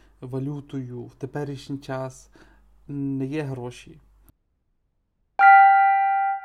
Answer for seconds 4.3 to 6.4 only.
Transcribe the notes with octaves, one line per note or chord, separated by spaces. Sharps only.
G5 F6 B6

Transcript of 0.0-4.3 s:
валютою в теперішній час не є гроші